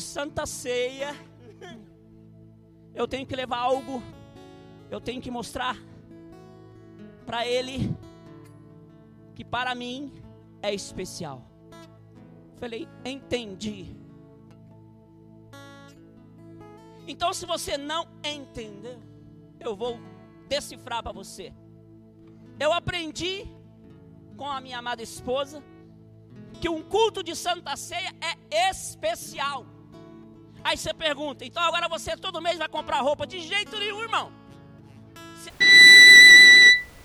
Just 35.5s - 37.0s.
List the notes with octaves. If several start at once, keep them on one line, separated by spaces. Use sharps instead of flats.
B6